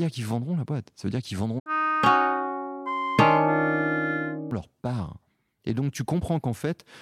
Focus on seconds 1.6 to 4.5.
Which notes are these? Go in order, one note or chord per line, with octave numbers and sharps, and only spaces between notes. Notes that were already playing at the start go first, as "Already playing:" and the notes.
D#4
C#4 F#4
C6
D#3 C#4 D4
F4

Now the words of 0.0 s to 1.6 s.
dire qu'ils vendront la boîte, ça veut dire qu'ils vendront